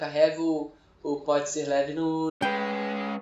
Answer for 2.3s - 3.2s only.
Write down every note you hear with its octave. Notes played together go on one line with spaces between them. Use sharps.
G#3 C#4 B4 G5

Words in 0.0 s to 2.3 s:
carrego o Pode Ser Leve no,